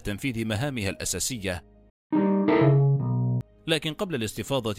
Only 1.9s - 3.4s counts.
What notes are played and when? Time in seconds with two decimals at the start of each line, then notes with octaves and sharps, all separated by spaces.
2.12 G3 D#4
2.48 D#4 E4 A4 A#4
2.61 C#3
3.00 B1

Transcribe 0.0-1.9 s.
تنفيذ مهامها الأساسية،